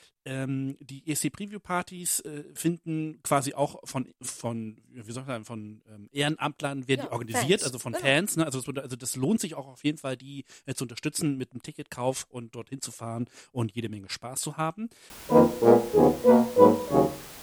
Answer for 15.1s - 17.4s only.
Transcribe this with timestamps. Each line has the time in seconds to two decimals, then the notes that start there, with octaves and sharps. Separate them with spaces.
15.30 F2 D#3 A#3 B4
15.62 A#2 G#3 B3 A#4
15.94 D#2 C#3 F3 B3 G#4
16.25 B2 A#3 B4
16.57 G#2 F#3 A#3 B4
16.90 D#2 C#3 F#3 C#5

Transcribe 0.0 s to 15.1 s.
Ähm, die ESC-Preview-Partys äh, finden quasi auch von, von wie soll ich sagen, von ähm, Ehrenamtlern werden Ja, die organisiert, Fans. also von Genau. Fans. Ne? Also, wurde- also das lohnt sich auch auf jeden Fall, die äh, zu unterstützen mit einem Ticketkauf und dorthin zu fahren und jede Menge Spaß zu haben.